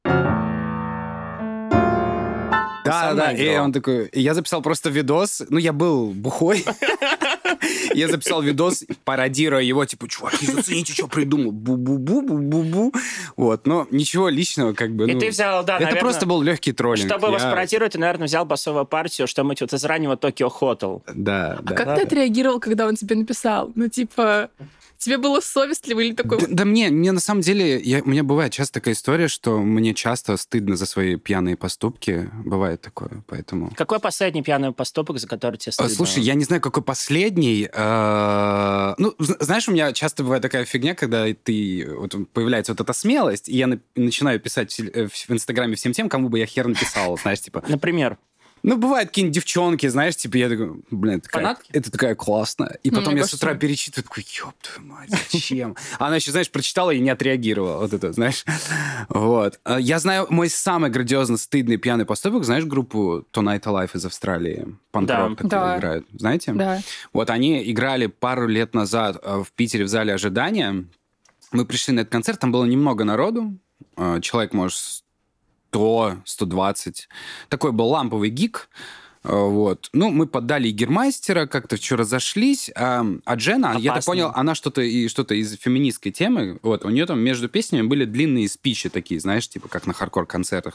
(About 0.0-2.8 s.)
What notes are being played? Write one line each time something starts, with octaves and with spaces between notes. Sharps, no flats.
F2 C#3 F#4 F6
E2 A2
A3
D#1 A1 A2 F#3 F4
A5 C6 E6 F#6 A6